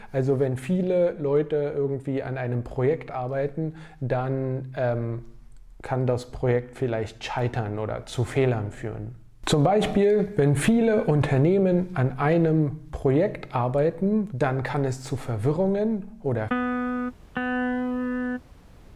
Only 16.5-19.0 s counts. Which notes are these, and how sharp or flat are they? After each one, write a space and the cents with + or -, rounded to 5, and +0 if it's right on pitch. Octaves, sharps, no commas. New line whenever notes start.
B3 +10
B3 +20